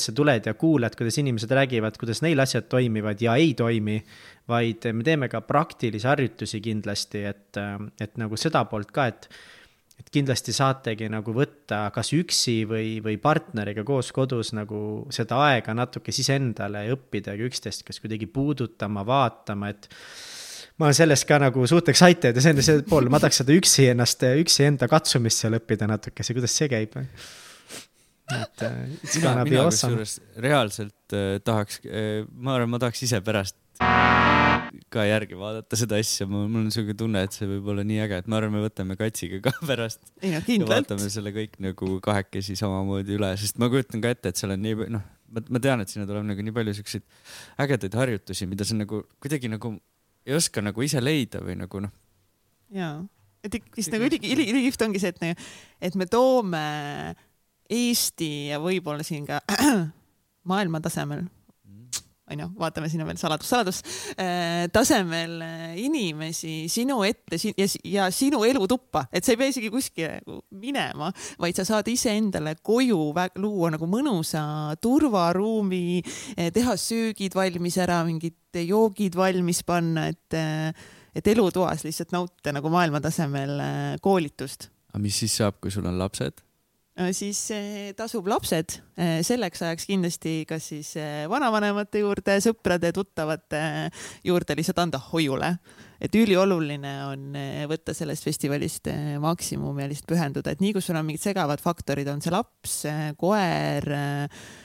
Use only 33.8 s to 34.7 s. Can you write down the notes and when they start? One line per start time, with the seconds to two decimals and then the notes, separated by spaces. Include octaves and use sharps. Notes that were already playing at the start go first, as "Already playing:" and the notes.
Already playing: E2 B2 F#3 A#3
33.95 C#4
34.25 D3 D4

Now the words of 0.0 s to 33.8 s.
et sa tuled ja kuulad, kuidas inimesed räägivad, kuidas neil asjad toimivad ja ei toimi vaid me teeme ka praktilisi harjutusi kindlasti, et, et nagu seda poolt ka, et et kindlasti saategi nagu võtta kas üksi või, või partneriga koos kodus nagu seda aega natuke siis endale ja õppidagi üksteist kas kuidagi puudutama, vaatama, et ma olen sellest ka nagu suht excited ja see on see pool, ma tahaks seda üksi ennast, üksi enda katsumist seal õppida natukese, kuidas see käib? et it's gonna be awesome. reaalselt äh, tahaks äh,, ma arvan, ma tahaks ise pärast